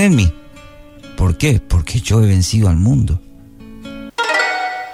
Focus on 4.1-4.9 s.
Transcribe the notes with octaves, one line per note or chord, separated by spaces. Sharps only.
A#4
A4
D#4
G4
F#5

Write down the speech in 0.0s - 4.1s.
en mí. ¿Por qué? Porque yo he vencido al mundo.